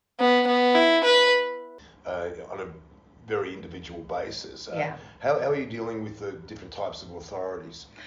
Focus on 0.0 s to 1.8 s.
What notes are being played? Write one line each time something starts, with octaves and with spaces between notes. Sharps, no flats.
B3
B3
E4
B4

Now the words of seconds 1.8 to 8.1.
uh, on a very individual basis. Uh, Yeah. How, how are you dealing with the different types of authorities?